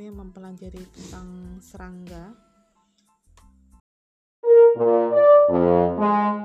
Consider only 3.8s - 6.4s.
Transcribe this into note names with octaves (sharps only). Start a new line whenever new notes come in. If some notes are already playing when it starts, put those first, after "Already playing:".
A#4
A#2
D5
F2
G#3